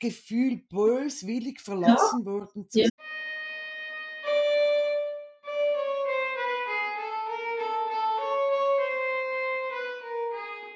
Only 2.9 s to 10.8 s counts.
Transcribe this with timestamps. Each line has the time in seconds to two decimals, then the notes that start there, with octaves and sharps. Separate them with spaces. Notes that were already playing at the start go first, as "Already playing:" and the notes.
3.01 D#5
4.24 D5
5.45 D5
5.76 C#5
6.06 C5
6.37 B4
6.67 G#4
6.97 A4
7.28 A#4
7.58 A4
7.89 A4
8.19 C#5
8.50 C#5
8.80 C5
9.71 B4
10.02 A#4
10.32 G#4